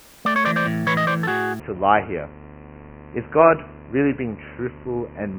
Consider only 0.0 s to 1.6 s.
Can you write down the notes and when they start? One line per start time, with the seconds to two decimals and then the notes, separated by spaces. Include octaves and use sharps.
0.25 A3 D5
0.36 C#5
0.45 E3 C5 D5
0.56 C5 D5
0.66 A2
0.87 E3 B4 C#5
0.97 D#5
1.07 A2 C5 D5
1.23 A4
1.27 A2 F#4 G#4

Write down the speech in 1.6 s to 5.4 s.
to lie here. Is God really being truthful and